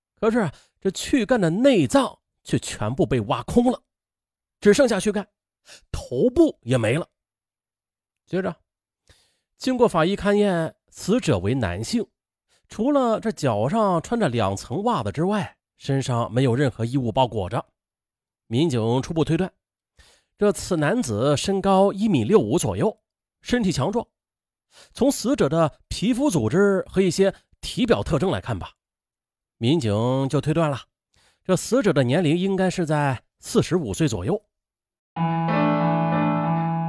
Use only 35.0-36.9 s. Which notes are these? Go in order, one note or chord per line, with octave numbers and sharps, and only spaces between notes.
E3
A3
D4
E3
A3 D4
E3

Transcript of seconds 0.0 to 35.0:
可是这躯干的内脏却全部被挖空了，只剩下躯干，头部也没了。接着，经过法医勘验，死者为男性，除了这脚上穿着两层袜子之外，身上没有任何衣物包裹着。民警初步推断。这此男子身高一米六五左右，身体强壮。从死者的皮肤组织和一些体表特征来看吧，民警就推断了，这死者的年龄应该是在四十五岁左右。